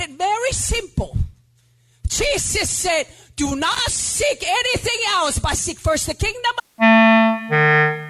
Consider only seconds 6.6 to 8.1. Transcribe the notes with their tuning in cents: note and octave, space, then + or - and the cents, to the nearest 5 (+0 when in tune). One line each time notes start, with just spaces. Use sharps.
A3 +30
D#3 -40